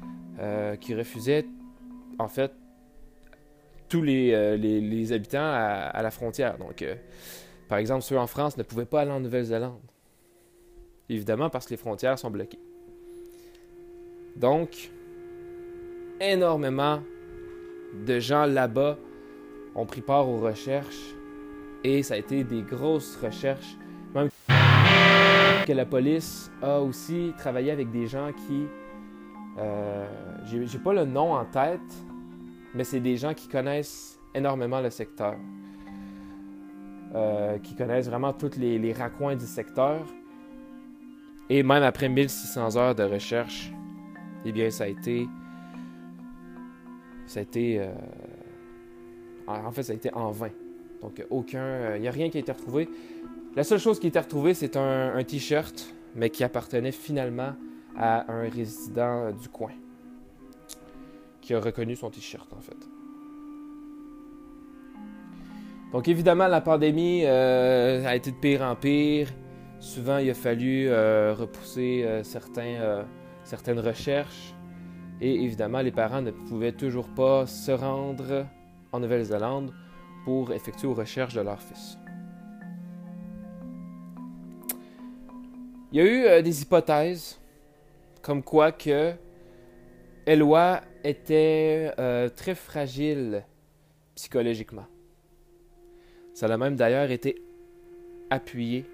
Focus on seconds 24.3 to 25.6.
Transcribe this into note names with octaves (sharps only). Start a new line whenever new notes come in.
C#2 G#2
F3 G3